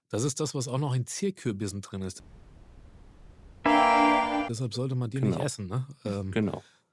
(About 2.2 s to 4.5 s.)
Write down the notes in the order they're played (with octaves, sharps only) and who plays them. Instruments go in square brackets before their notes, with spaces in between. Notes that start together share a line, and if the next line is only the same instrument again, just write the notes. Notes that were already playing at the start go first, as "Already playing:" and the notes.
[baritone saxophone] A#3 [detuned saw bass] D4 [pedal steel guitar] B4 E5 G#5 [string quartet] F5 G5